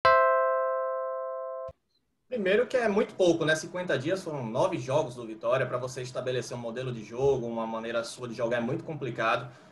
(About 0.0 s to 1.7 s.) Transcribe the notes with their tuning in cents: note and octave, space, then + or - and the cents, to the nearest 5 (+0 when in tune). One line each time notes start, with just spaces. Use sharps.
C5 +0 E5 +0